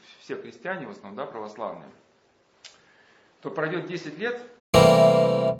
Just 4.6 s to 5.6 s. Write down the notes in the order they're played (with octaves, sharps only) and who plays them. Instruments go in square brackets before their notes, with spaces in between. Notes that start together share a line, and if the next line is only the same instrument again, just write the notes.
[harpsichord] C3 E3 G3 A3 A#3 A#4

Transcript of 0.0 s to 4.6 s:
все крестьяне в основном, да, православные, то пройдет 10 лет,